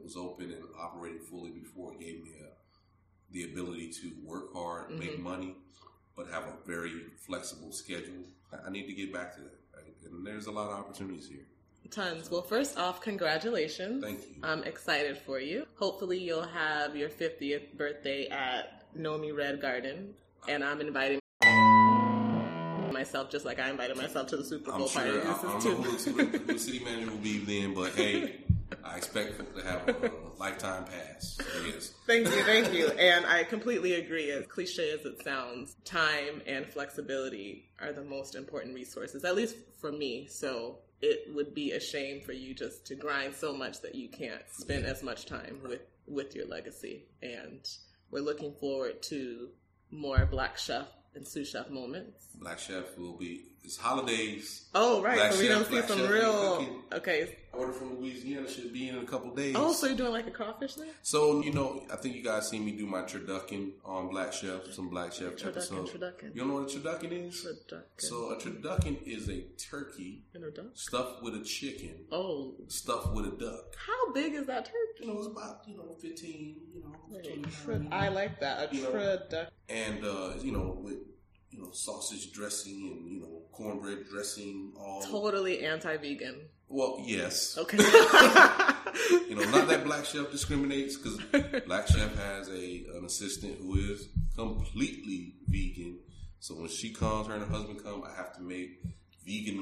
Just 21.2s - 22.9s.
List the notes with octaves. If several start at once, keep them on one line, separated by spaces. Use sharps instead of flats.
A2 B5
B3
E3
G3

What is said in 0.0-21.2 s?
was open and operating fully before it gave me a, the ability to work hard, make mm-hmm. money, but have a very flexible schedule. I need to get back to that. And there's a lot of opportunities here. Tons. Well, first off, congratulations. Thank you. I'm excited for you. Hopefully, you'll have your 50th birthday at Nomi Red Garden. And I'm inviting